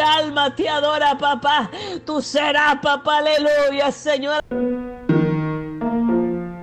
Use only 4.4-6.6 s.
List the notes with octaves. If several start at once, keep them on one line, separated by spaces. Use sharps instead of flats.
B3
D#3
A#3
F3